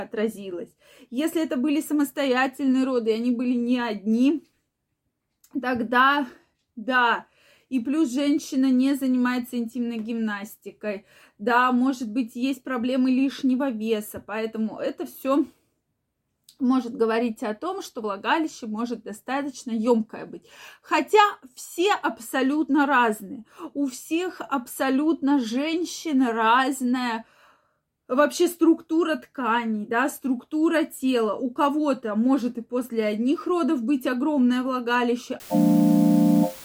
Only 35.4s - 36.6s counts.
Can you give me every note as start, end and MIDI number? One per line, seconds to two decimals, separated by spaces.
35.52 36.42 53
35.52 36.42 56
35.52 36.42 58
35.52 36.42 62